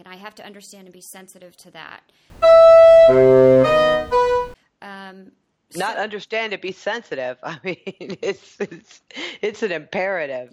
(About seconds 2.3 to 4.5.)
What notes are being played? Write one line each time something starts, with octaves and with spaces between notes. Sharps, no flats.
E5
C3
D#3 B3 D#5
B4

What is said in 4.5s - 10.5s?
Um, not understand to be sensitive. I mean, it's it's it's an imperative.